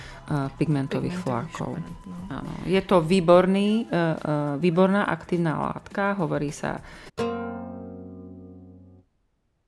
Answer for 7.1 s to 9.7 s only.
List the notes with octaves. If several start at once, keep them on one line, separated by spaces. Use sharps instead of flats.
F#2 A#3 C4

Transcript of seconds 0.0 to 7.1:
pigmentových flakov. No. Je to výborný, výborná aktívna látka, hovorí sa